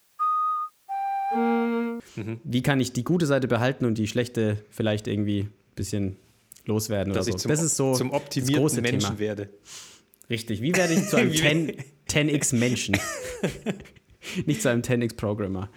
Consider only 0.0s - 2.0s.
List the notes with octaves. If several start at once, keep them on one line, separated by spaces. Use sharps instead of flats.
D#6
G5
A#3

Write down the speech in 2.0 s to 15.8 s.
Mhm. Wie kann ich die gute Seite behalten und die schlechte vielleicht irgendwie ein bisschen loswerden Dass oder so? Zum, das ist so zum optimierten Menschen Thema. werde. Richtig. Wie werde ich zu einem 10, 10x Menschen? Nicht zu einem 10x-Programmer.